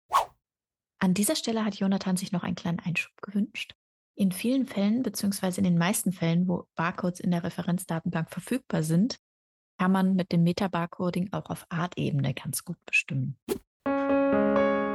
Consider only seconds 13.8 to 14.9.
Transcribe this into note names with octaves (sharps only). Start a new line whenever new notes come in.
C#4
C#4
G#3
C#5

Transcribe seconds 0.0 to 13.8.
An dieser Stelle hat Jonathan sich noch einen kleinen Einschub gewünscht. In vielen Fällen, beziehungsweise in den meisten Fällen, wo Barcodes in der Referenzdatenbank verfügbar sind, kann man mit dem Meta-Barcoding auch auf Artebene ganz gut bestimmen.